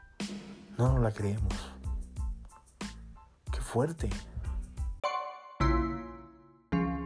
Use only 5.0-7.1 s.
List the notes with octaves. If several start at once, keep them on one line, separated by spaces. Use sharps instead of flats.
D5 F#5 C6 C#6
A#1 C#3 E4 C6 D7
C#2 F3